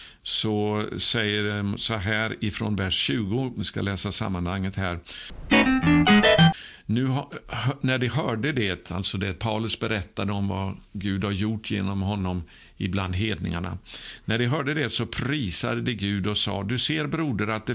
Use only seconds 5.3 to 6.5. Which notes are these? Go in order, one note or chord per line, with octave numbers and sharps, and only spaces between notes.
A3 C#4 D#4 F#4 B4 C#5
C4
E2 D4
G#3 A3 G#4 F#5
A4 B4 D#5 E5
F#2 E3 G5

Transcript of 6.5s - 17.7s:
Nu, när de hörde det, alltså det Paulus berättade om vad Gud har gjort genom honom ibland hedningarna. När de hörde det så prisade de Gud och sa, du ser broder att det